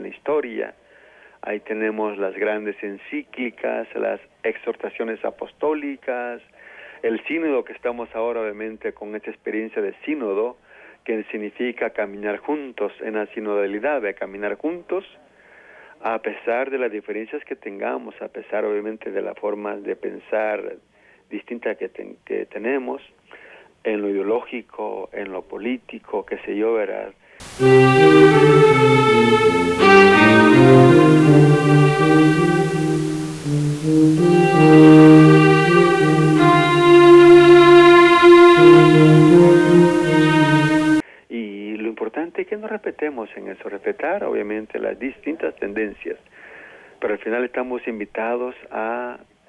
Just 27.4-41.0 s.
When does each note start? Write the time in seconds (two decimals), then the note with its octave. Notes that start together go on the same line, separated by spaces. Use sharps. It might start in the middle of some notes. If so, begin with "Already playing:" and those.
27.61 C3 G4
27.97 D#3
28.34 D3 A4
28.70 C3
29.07 A#2
29.44 F2
29.80 G2 G4
30.16 A2 D#4
30.53 C3 F4
30.89 D#3
31.26 D3 G4
31.63 D3
31.99 D#3
32.35 F3
32.73 D#3
33.45 D3
33.82 D#3
34.18 F3 G4
34.55 D#3
35.65 F3
36.01 D#3
36.38 D3 F4
38.57 D#3
38.93 D#3
39.30 F3 D#4
39.67 F3
40.03 D#3 D#4
40.39 D3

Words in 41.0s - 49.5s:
Y lo importante es que nos respetemos en eso, respetar obviamente las distintas tendencias, pero al final estamos invitados a,